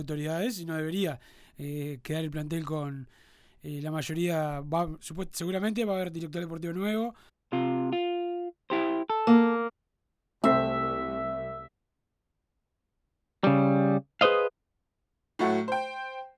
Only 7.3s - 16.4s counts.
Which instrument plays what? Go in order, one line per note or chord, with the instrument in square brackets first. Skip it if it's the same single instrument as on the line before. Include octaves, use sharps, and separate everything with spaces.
[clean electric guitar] C3 F4
F4
E4 G4 C5
A4
[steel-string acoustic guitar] A#3
[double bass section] C2 [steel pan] A3 C4 [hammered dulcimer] E5
[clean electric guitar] C#3 G3
G#4 B4 C5 D#5 F5
[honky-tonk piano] A2 F#3 A3 F#5
C5 G5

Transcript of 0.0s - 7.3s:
autoridades, y no debería eh, quedar el plantel con eh, la mayoría, va, seguramente va a haber director deportivo nuevo,